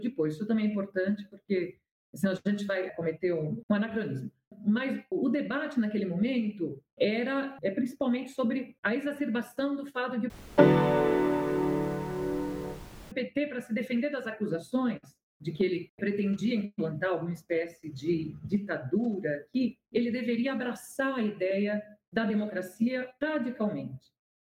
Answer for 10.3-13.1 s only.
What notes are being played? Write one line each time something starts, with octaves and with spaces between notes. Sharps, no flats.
D3 E3 F#3 B3 A4 D5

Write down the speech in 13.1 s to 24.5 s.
PT, para se defender das acusações de que ele pretendia implantar alguma espécie de ditadura, que ele deveria abraçar a ideia da democracia radicalmente.